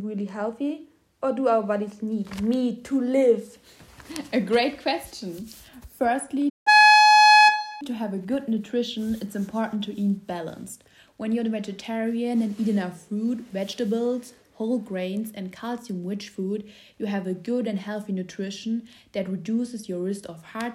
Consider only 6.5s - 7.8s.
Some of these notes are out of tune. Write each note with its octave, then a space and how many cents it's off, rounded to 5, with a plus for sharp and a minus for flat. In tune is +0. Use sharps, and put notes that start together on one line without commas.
G#5 +35